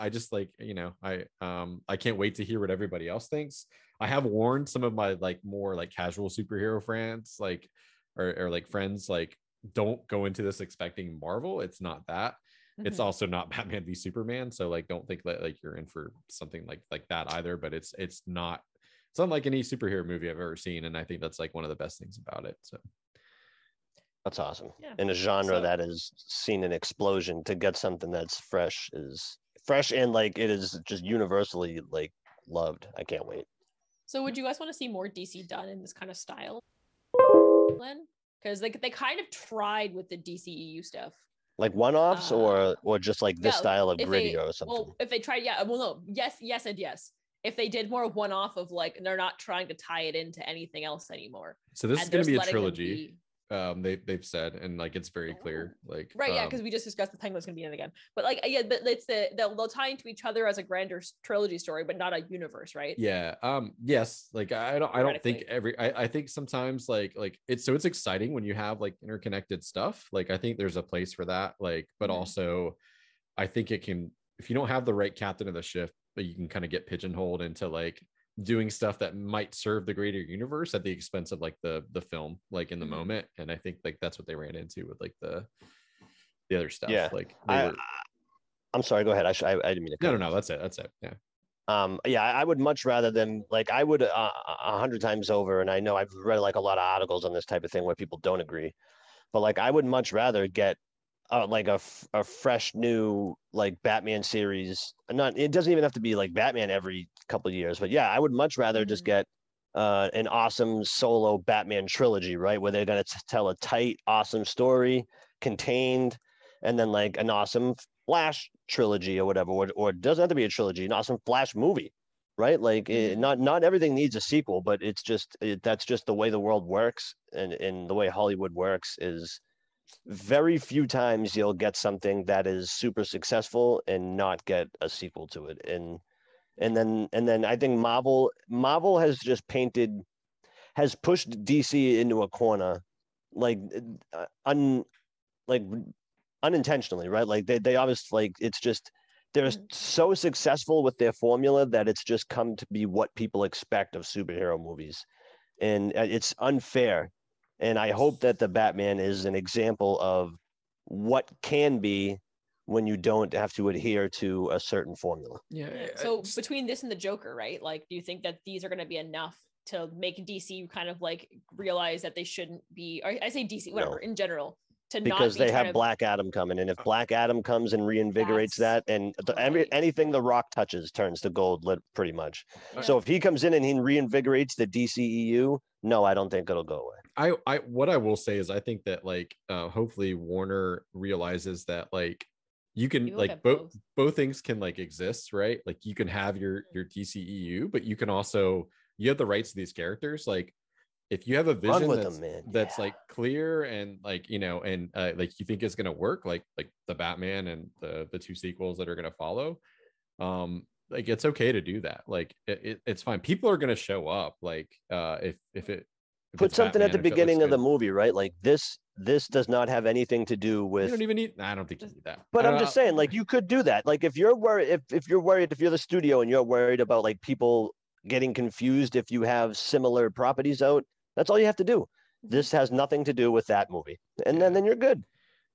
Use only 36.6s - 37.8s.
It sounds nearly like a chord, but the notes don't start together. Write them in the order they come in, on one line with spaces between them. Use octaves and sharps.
B4 C5 D5 G#4 E4